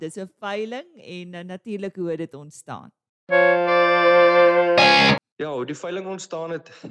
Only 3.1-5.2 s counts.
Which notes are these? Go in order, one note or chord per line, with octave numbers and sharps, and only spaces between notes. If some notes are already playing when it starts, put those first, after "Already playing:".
F3 C#5
C5 D5
C#2 C#4 G#5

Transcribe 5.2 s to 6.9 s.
Ja, hoe die veiling ontstaan het,